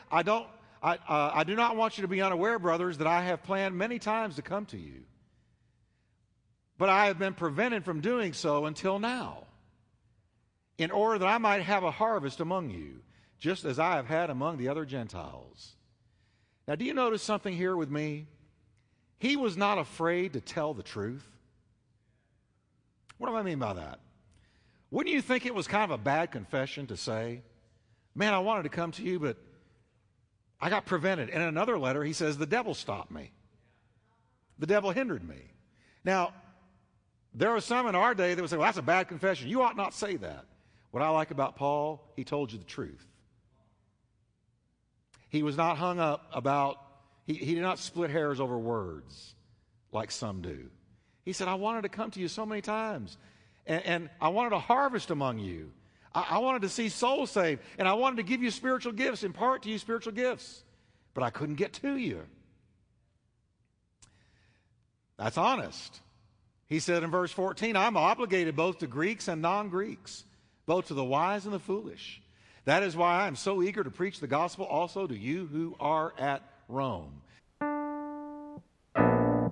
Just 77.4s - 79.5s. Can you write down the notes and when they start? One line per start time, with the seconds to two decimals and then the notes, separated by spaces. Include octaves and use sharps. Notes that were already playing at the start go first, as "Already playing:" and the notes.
77.61 D4
78.95 A#1 B3 D4 C#5 D#5 E5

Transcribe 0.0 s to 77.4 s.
I don't, I, uh, I do not want you to be unaware, brothers, that I have planned many times to come to you. But I have been prevented from doing so until now, in order that I might have a harvest among you, just as I have had among the other Gentiles. Now, do you notice something here with me? He was not afraid to tell the truth. What do I mean by that? Wouldn't you think it was kind of a bad confession to say, Man, I wanted to come to you, but I got prevented. In another letter, he says, The devil stopped me. The devil hindered me. Now, there are some in our day that would say, Well, that's a bad confession. You ought not say that. What I like about Paul, he told you the truth. He was not hung up about he, he did not split hairs over words like some do. He said, I wanted to come to you so many times, and, and I wanted to harvest among you. I, I wanted to see souls saved, and I wanted to give you spiritual gifts, impart to you spiritual gifts, but I couldn't get to you. That's honest. He said in verse 14, I'm obligated both to Greeks and non Greeks, both to the wise and the foolish. That is why I am so eager to preach the gospel also to you who are at Rome.